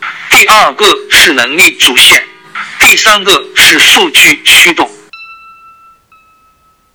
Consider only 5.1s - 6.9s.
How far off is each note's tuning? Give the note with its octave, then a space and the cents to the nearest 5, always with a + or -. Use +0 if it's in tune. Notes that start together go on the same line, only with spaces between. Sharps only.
E6 +20
E6 -25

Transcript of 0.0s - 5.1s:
第二个是能力主线，第三个是数据驱动。